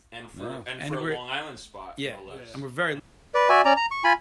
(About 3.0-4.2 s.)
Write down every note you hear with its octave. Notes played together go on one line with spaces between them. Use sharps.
B4 D5
F#4 D5 E5 G#5
C#4 D5 A#5
A#5
C#6
F4 G#5 B5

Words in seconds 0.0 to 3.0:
And for No. and, And for we're- a Long Island spot, Yeah, no less. and we're very There's